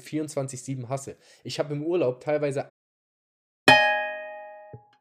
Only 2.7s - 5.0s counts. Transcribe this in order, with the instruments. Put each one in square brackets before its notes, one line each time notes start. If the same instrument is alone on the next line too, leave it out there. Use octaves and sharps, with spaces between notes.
[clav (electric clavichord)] D#5 [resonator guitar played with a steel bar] G#5